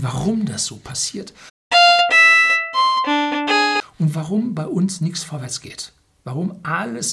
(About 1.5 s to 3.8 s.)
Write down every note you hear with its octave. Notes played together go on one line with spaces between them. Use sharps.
F5
E5
C6
D4
G#4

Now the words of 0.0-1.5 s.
warum das so passiert